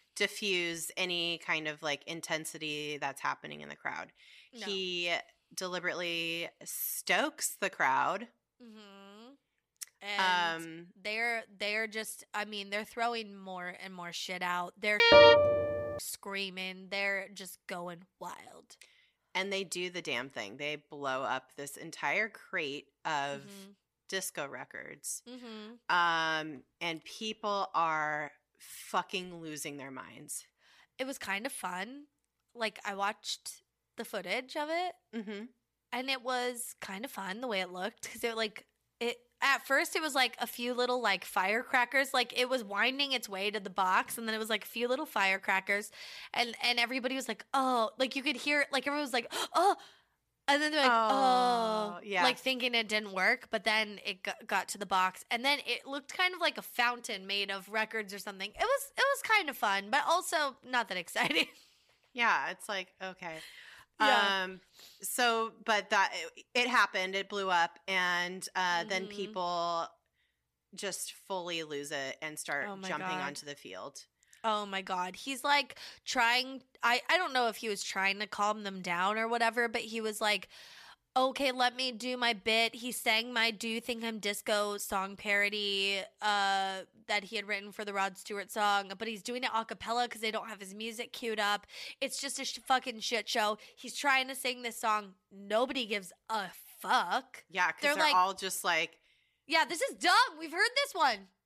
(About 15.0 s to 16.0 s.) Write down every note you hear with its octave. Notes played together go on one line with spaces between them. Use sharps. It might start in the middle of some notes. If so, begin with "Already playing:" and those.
Already playing: A#4
D5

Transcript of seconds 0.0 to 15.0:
diffuse any kind of like intensity that's happening in the crowd. no. He deliberately stokes the crowd. hmm and Um, they're they're just i mean they're throwing more and more shit out they're